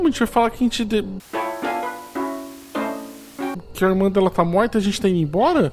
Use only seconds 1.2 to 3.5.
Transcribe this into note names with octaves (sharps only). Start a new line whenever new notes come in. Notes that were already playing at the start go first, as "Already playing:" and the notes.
E4 F4 A4 C#5 G5
B3 D4 F4 A4 F5 G#5
B4
C#4 E4 F#4
A3 C#4 D4 E4 C5 D#5
C#4 F#4 G5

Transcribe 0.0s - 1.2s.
A gente vai falar que, a gente de-